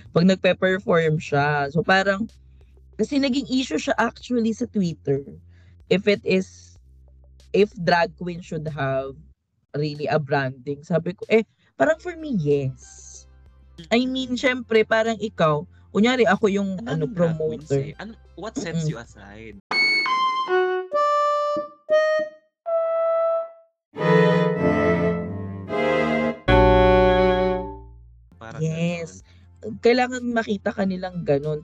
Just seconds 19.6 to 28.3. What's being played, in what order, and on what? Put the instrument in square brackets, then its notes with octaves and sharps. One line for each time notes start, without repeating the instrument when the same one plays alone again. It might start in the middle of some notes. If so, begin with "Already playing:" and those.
[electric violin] C#7
C6
F#4
[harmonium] D5
D#5
[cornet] E5
[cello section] D#3 F3 G#4 A4 B4 D#5
F2 A2 D3 A4 E5
G2
D#2 A#3 G#4 C5 E5 F5
[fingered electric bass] A#1 [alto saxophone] F#3 [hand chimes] D4 G4 A5